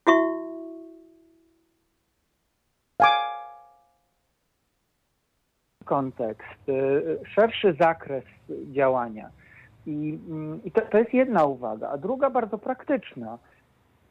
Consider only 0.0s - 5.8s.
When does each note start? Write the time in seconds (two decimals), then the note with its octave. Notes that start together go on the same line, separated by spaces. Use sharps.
0.07 E4 F#4 E5 C#6
3.00 F5 G#5 D6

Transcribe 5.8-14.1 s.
kontekst, e, szerszy zakres działania. I, mm, i to, to jest jedna uwaga. A druga bardzo praktyczna.